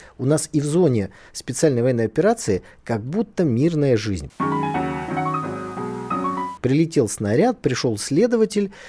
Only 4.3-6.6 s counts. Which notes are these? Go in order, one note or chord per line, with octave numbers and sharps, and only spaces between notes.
F#2 D#3 G#3 C#6
B5
G#5
D#2 C#3 F#3 F#5
F#2 D#3 F#3
F#5
C#6
D#6
G#1 G#2 F#3
B1 B2 G#3
G#1 F#2 F#3 D#6
C#6
B5